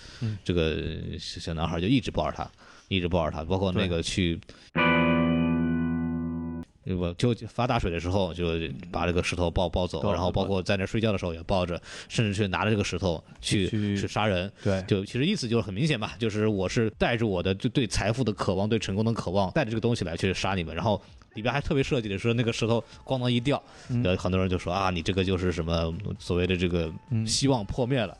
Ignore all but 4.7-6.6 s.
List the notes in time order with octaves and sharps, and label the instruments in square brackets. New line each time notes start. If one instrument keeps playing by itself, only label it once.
[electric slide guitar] E2 F3 B4 D5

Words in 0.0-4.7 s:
嗯这个小男孩就一直抱着他，一直抱着他，包括那个去。